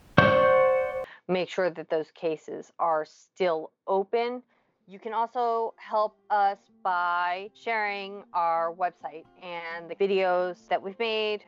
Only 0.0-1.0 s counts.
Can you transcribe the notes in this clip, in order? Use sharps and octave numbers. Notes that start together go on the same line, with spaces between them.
C5 D5 F#5 C#6 G6